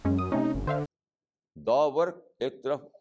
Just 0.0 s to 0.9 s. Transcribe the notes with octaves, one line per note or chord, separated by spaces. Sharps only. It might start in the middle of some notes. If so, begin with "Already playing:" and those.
F#2 G#3 C#4
D#6
C3 A3 C#4 D#4
G1
D3 C5 E5 F5